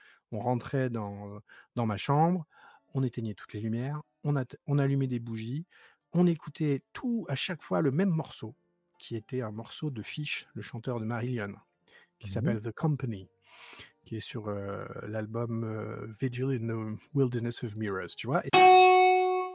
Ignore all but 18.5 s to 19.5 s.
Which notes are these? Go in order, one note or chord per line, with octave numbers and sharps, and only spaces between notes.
F#4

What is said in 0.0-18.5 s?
On rentrait dans, dans ma chambre, on éteignait toutes les lumières, on, a, on allumait des bougies, on écoutait tout à chaque fois le même morceau, qui était un morceau de Fish, le chanteur de Marillion, qui mmh s'appelle The Company, qui est sur euh, l'album euh, Vigil in the Wilderness of Mirrors, tu vois, et